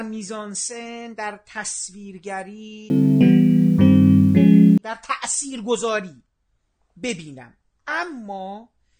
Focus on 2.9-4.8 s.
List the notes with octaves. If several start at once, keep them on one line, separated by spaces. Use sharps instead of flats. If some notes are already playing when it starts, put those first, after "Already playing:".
Already playing: D3 G3 C4 E4 A4
E3 G3 B3
G2 D#3 G3 C4
F3 G#3 C#4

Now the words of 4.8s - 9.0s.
در تاثیرگذاری ببینم. اما